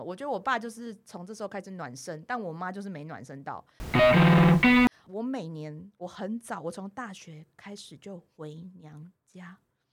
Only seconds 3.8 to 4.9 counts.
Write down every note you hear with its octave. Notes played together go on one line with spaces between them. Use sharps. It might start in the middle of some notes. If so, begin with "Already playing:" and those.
B2 D#5
D#3 F3
B3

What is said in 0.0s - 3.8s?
我觉得我爸就是从这时候开始暖身，但我妈就是没暖身到。